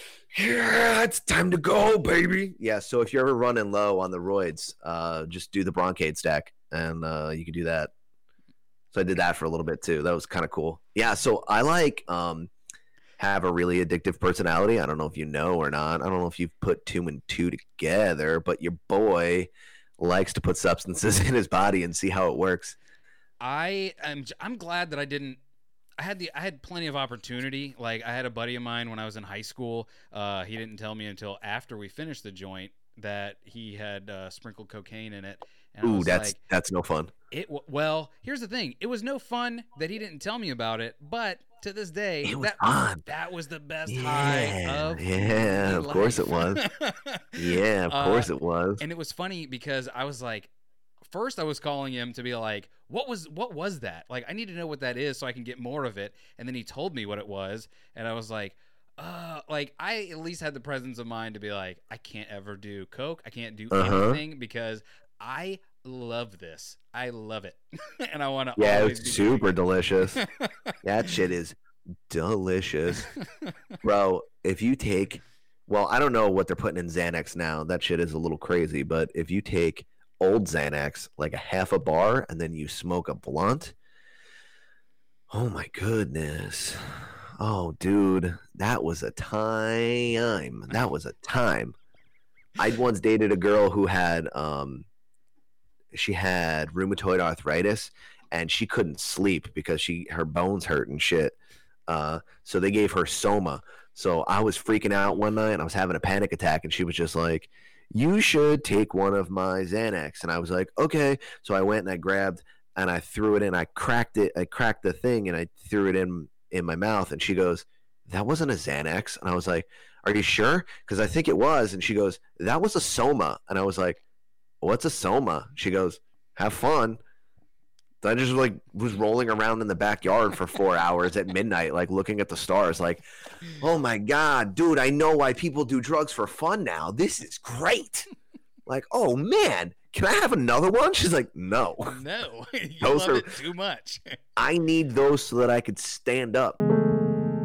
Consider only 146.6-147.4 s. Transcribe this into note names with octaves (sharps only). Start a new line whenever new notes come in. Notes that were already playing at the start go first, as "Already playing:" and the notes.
Already playing: C#3 E3 G#3 B3
A3